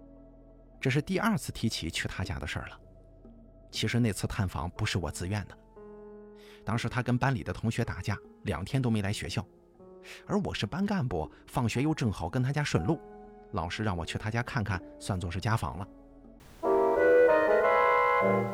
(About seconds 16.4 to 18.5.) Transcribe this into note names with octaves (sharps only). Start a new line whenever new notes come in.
A#3 C#4 E4 G4
E2 B4
D#4 A#4 C5 D5 D#5
G#3 A3 G#4 A#4 B4 D#5
B4 C#5 E5 G#5 B5 C6
G2 A#2 G3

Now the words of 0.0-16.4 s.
这是第二次提起去他家的事儿了。其实那次探访不是我自愿的，当时他跟班里的同学打架，两天都没来学校，而我是班干部，放学又正好跟他家顺路，老师让我去他家看看，算作是家访了。